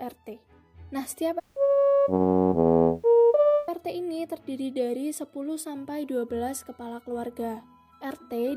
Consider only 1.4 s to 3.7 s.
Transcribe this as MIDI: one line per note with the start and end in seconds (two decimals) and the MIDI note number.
1.59 2.05 73
2.09 2.50 42
2.54 2.91 40
3.05 3.34 70
3.34 3.61 74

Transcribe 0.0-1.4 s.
RT. Nah, setiap